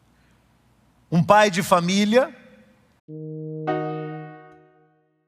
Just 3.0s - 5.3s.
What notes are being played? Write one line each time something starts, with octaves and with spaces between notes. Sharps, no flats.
D#3
D#4 F#4